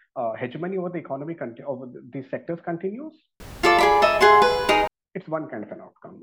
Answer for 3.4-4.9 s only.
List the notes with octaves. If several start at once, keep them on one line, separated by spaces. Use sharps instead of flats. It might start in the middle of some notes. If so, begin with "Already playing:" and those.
F4 A4 D5
G#4 D5 B5
A4 D#5 E5
G#4 F#5 C6
B4
D#4 G#4 A#4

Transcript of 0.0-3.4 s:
uh, hegemony over the economy, con- over these sectors continues,